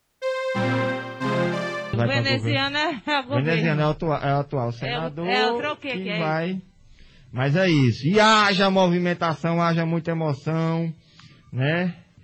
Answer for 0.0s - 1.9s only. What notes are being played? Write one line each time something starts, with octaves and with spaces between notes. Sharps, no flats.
C5
A#2 G3 C4
C3 F3 G#3 C5
D5